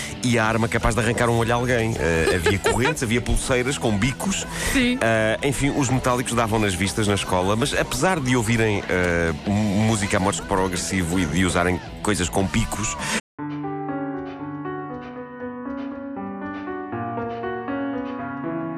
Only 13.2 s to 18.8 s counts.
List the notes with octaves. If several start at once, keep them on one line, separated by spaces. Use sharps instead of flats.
D3
G4
C#4
F#4
D3
F#4
B3
B3
B3
C#4
C#4
G3
D4
F#4
A#2
A#3
F#4
C#4
B3
C#3
E3